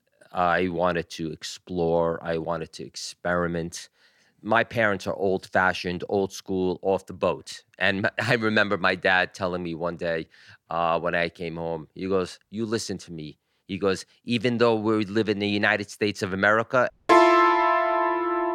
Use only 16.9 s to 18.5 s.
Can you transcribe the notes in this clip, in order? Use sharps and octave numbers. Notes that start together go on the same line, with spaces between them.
E4 F4 A4 C6